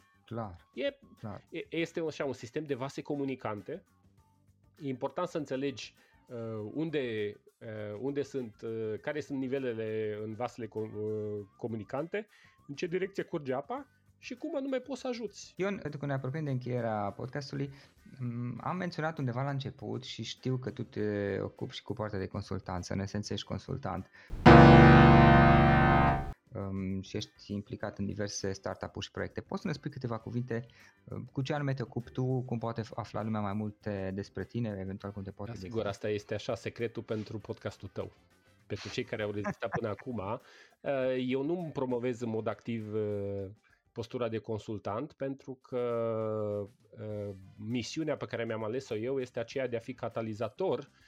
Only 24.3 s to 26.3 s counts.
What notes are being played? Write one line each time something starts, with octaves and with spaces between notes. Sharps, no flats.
C#2 A#2 E3